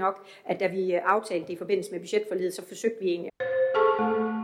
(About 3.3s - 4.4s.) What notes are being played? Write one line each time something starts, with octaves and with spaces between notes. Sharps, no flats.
C5
G#4 A4 A5 C#6
A3